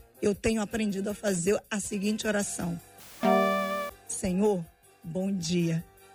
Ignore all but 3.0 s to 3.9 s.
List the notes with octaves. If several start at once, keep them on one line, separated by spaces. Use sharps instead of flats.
G3 A#3 D5 E5 F#5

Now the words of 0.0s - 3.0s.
eu tenho aprendido a fazer a seguinte oração: